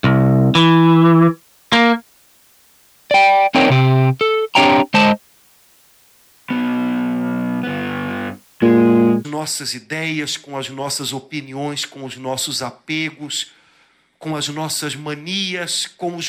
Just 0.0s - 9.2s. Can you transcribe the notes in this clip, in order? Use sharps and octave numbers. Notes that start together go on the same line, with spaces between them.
C2
E3
A#3
D5 G5
C4 D4 D#4 A#4 C#5 G5
C3 G4
A4
C4 D4 G4 C#5 G5 A#5
G#3 C5 D#5 A5
B1 B3
G2 B3
A#2 G#3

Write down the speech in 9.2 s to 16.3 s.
nossas ideias, com as nossas opiniões, com os nossos apegos, com as nossas manias, com os